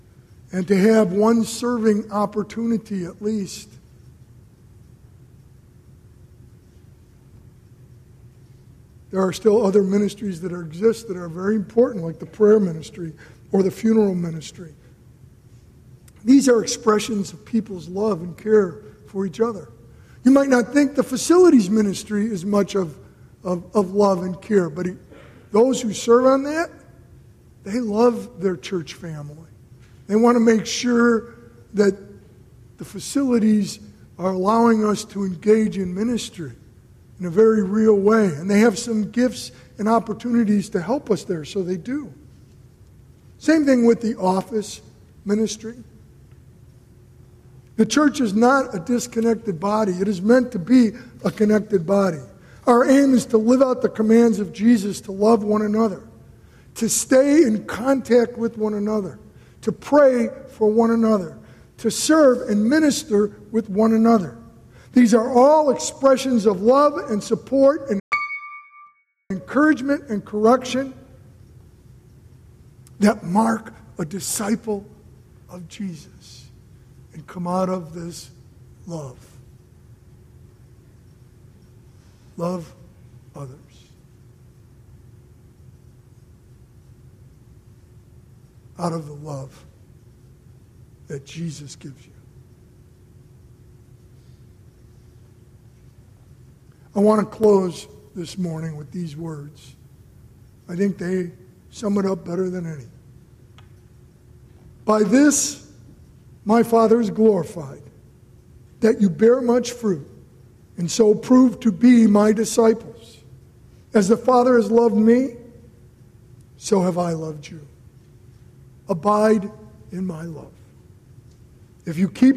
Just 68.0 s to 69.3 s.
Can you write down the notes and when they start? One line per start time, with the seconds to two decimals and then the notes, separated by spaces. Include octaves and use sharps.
68.12 D6 C#7